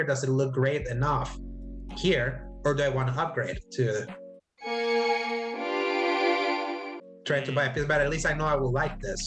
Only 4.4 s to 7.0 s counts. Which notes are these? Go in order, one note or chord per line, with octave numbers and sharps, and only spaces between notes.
A#3 G#5 C#7
D4 F4 G4 B4 D7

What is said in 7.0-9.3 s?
try to buy a piece? But at least I know I will like this.